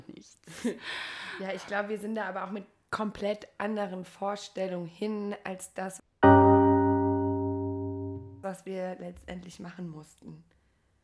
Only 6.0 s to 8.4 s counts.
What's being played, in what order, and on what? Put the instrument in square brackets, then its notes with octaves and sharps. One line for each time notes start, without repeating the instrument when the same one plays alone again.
[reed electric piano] G2 C#4 G4 D#5 A#5 F#6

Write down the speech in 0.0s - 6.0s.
nichts. Ja, ich glaube, wir sind da aber auch mit komplett anderen Vorstellung hin als das,